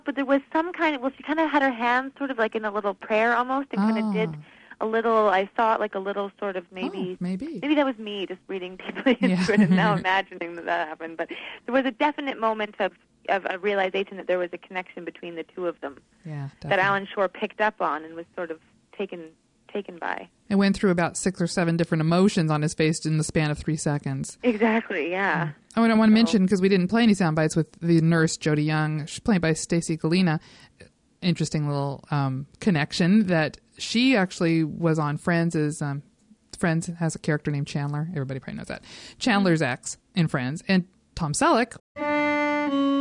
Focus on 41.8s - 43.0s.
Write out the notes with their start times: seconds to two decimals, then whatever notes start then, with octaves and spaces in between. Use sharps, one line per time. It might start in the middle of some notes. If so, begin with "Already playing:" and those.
41.99 D4
42.69 C#4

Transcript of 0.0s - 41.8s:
but there was some kind of well, she kind of had her hands sort of like in a little prayer almost, and kind Oh. of did ah. a little. I saw it like a little sort of oh, maybe Oh, maybe. maybe that was me just reading deeply into Yeah. it and now imagining that that happened. But there was a definite moment of of a realization that there was a connection between the two of them Yeah, that. Alan Shore picked up on and was sort of taken taken by. It went through about six or seven different emotions on his face in the span of three seconds. Exactly. Yeah. Oh, and I want to mention because we didn't play any sound bites with the nurse Jodie Young. She's played by Stacey Galina. Interesting little um, connection that she actually was on Friends. As um, Friends has a character named Chandler. Everybody probably knows that. Chandler's ex in Friends, and Tom Selleck